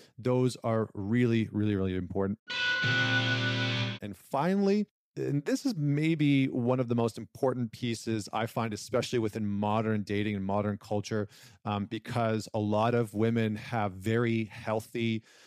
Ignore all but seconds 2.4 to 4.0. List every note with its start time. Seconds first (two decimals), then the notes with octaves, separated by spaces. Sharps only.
2.51 B4 C5 F#6
2.84 A#2 G3 C4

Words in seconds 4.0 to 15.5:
And finally, and this is maybe one of the most important pieces I find, especially within modern dating and modern culture, um, because a lot of women have very healthy,